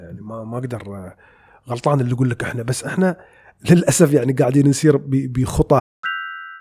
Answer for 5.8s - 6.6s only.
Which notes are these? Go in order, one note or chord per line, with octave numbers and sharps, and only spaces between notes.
E6 F#6 G6 B6 F7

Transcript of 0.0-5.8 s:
يعني ما ما أقدر آه، غلطان اللي يقول لك إحنا بس إحنا للأسف يعني قاعدين نسير بخطى